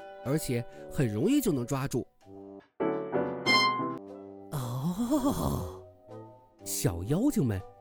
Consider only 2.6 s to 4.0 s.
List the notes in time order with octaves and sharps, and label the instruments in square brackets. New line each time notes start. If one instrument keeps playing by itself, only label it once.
[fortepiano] D3 F#3 A3 C#4 E4
F2 C#3 F#3 B3 D4
[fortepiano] B1 B2 G#3 C4 [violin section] C6
[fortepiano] C3 E3